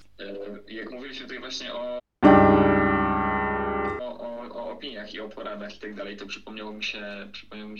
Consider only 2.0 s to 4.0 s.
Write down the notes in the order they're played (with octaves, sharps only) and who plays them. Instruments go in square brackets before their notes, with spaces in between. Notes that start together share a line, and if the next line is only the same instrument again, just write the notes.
[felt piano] C#2 G2 D4 D#4 G5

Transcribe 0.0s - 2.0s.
E, Jak mówiliśmy tutaj właśnie o,